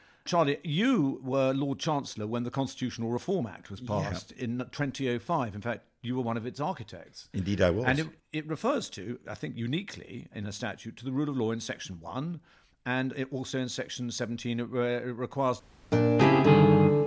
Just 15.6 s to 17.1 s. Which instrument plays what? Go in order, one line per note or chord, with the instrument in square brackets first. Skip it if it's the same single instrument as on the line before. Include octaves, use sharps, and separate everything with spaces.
[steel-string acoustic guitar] A#2 D4
[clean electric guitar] C#3 C4 G#4 [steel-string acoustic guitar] E4 G4 A5
[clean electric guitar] G2 D#3 G#4 [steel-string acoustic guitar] D3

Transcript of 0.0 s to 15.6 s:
Charlie, you were Lord Chancellor when the Constitutional Reform Act was passed yeah. in 2005. In fact, you were one of its architects. Indeed, I was. And it, it, refers to, I think, uniquely in a statute to the rule of law in Section 1. And it also in Section 17, it, re- it requires